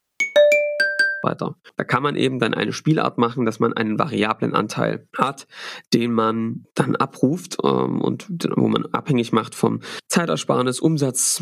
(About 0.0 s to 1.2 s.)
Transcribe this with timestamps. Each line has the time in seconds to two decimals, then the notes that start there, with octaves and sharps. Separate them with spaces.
0.20 C#7
0.36 D5
0.52 D7
0.80 G6
0.99 G6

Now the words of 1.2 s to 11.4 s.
weiter. Da kann man eben dann eine Spielart machen, dass man einen variablen Anteil hat, den man dann abruft ähm, und wo man abhängig macht vom Zeitersparnis, Umsatz,